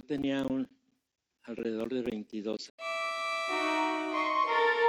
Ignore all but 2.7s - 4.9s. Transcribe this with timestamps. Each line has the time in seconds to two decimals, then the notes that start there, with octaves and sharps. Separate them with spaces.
2.80 E5 D6
3.51 D#4 F#4
4.12 D#5 C6 C#6
4.48 A4 A#4 A6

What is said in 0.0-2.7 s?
tenía un, alrededor de 22